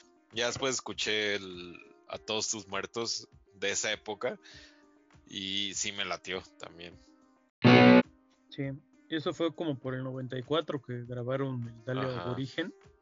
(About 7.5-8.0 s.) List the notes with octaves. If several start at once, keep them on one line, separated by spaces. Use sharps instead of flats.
B2 F#3 B3